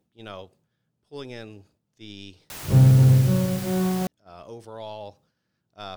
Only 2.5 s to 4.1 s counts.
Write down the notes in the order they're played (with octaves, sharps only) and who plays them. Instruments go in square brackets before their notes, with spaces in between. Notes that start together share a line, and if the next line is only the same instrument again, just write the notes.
[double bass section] G1 A2 C3
F#3
F#3